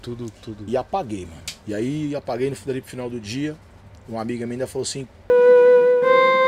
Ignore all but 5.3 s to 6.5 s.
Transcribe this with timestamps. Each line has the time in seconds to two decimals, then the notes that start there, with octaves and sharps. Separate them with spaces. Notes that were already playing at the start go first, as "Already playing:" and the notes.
Already playing: B4
6.05 C5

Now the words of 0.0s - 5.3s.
Tudo, tudo, tudo. E apaguei, mano. E aí apaguei no final do dia. Uma amiga minha ainda falou assim,